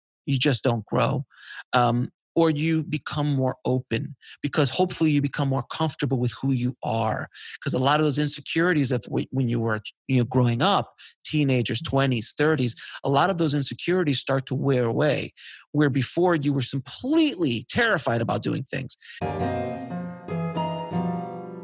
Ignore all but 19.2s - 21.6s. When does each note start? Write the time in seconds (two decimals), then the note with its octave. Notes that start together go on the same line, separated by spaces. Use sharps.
19.21 D#2 D3 A#3 G4 D5 G#5
19.39 B2 A#3 C4 C5 D#5
19.90 F3
20.28 E3 G#4
20.55 E3 D4 D#5 A#5
20.91 B2 F3 G3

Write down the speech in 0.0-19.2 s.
You just don't grow. Um, or you become more open because hopefully you become more comfortable with who you are. Because a lot of those insecurities of when you were you know growing up teenagers mm-hmm. 20s 30s a lot of those insecurities start to wear away where before you were completely terrified about doing things.